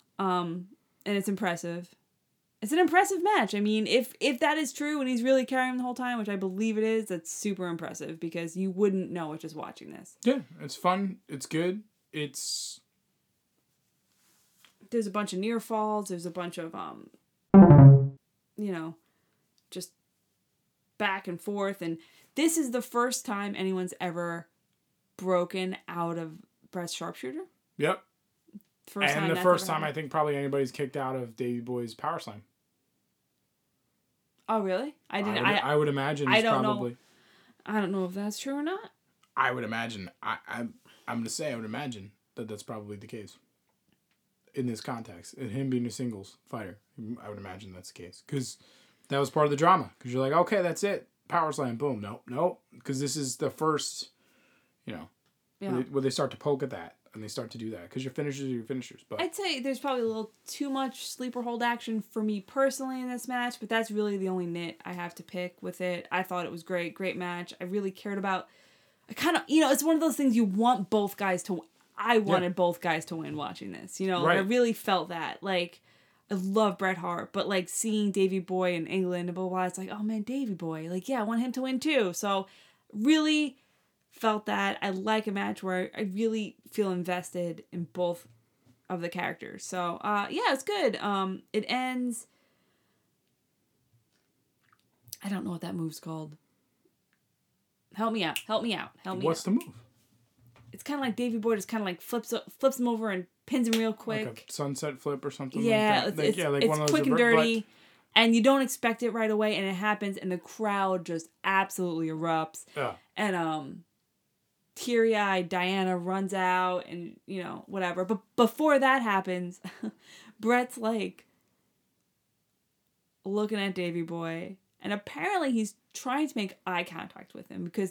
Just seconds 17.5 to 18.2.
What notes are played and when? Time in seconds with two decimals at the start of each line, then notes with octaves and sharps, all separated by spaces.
17.54 G3
17.62 F3
17.70 D3
17.78 C#3